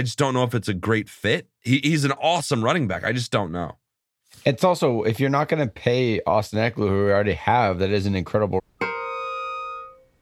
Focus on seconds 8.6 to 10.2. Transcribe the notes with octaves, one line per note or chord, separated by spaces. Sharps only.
A#4 C5 D#6 C#7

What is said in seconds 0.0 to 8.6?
just don't know if it's a great fit. He, he's an awesome running back. I just don't know. It's also if you're not going to pay Austin Ekeler, who we already have, that is an incredible